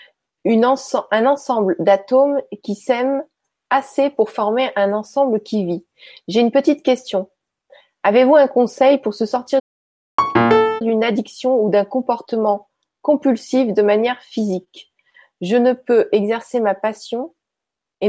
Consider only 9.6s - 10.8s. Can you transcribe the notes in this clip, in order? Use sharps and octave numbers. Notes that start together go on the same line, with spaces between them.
C#6
A#2
A4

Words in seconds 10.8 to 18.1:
d'une addiction ou d'un comportement compulsif de manière physique? Je ne peux exercer ma passion et